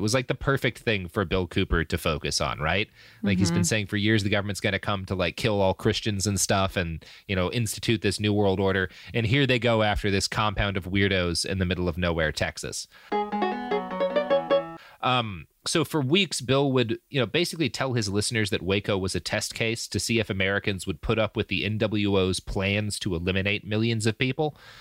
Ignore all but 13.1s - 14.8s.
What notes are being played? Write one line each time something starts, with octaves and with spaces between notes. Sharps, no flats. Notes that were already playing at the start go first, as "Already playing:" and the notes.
G#3 G#4
G#3
F#4
B3
F#3 G#4
F#3
C#5
B3
D5
E3 C#5
E3 C#5